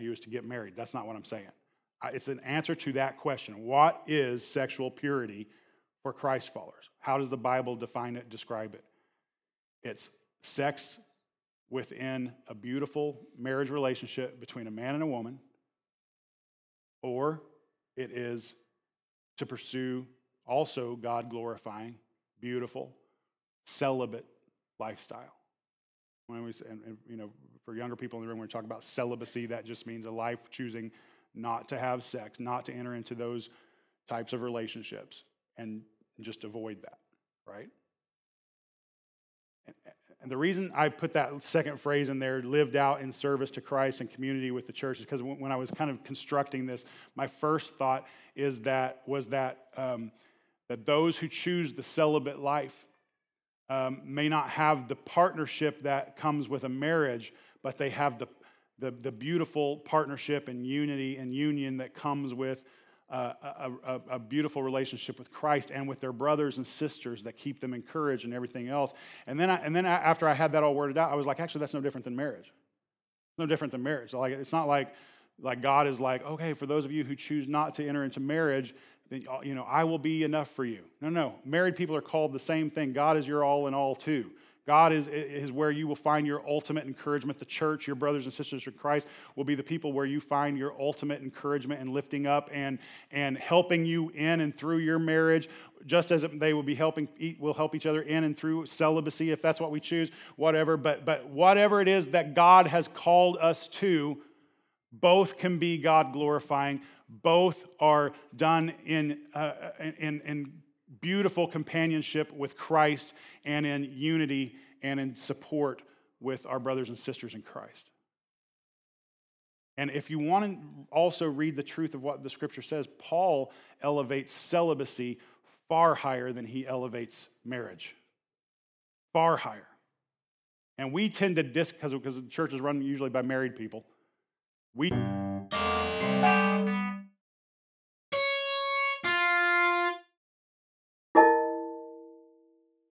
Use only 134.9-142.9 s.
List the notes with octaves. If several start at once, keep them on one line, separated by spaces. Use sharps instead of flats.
G2 B2
E2 G#3 A#3 A4 D#5
C3 G3 C6
G#3 B3 G4 F#5 G#5 F6
B3 C#7
C#5
F4
E4 A#4 D#5 A5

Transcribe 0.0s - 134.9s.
you is to get married. That's not what I'm saying. It's an answer to that question. What is sexual purity for Christ followers. How does the Bible define it, describe it? It's sex within a beautiful marriage relationship between a man and a woman, or it is to pursue also God glorifying, beautiful, celibate lifestyle. When we, and, you know, for younger people in the room, when we talk about celibacy, that just means a life choosing not to have sex, not to enter into those types of relationships and just avoid that, right? And the reason I put that second phrase in there, lived out in service to Christ and community with the church, is because when I was kind of constructing this, my first thought is that was that um, that those who choose the celibate life um, may not have the partnership that comes with a marriage, but they have the, the, the beautiful partnership and unity and union that comes with a, a, a, beautiful relationship with Christ and with their brothers and sisters that keep them encouraged and everything else. And then, I, and then after I had that all worded out, I was like, actually, that's no different than marriage. No different than marriage. Like, it's not like, like God is like, okay, for those of you who choose not to enter into marriage, then, uh, you know, I will be enough for you. No, no. Married people are called the same thing. God is your all in all, too. God is, is where you will find your ultimate encouragement. The church, your brothers and sisters in Christ, will be the people where you find your ultimate encouragement and lifting up and, and helping you in and through your marriage, just as they will be helping, will help each other in and through celibacy, if that's what we choose, whatever. But, but whatever it is that God has called us to, both can be God glorifying. Both are done in, uh, in, in beautiful companionship with Christ and in unity and in support with our brothers and sisters in Christ. And if you want to also read the truth of what the scripture says, Paul elevates celibacy far higher than he elevates marriage. Far higher. And we tend to dis because the church is run usually by married people. We